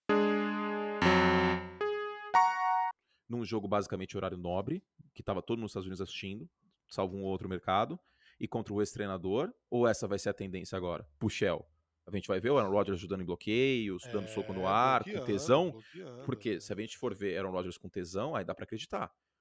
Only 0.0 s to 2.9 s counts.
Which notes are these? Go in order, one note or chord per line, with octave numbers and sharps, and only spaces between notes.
G#3 D4 G#4
F2 F#3
G#4
F#5 A#5 C#6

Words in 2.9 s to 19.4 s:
Num jogo basicamente horário nobre, que estava todo mundo nos Estados Unidos assistindo, salvo um outro mercado, e contra o ex-treinador, ou essa vai ser a tendência agora? Puxel. A gente vai ver o Aaron Rodgers ajudando em bloqueios, é, dando soco no ar, com tesão. Porque é. se a gente for ver Aaron Rodgers com tesão, aí dá para acreditar.